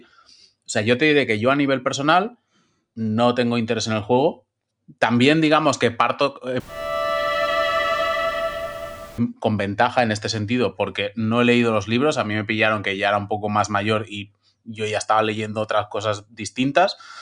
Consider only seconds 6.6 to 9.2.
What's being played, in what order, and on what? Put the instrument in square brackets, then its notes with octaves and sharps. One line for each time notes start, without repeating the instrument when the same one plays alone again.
[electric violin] D5 E5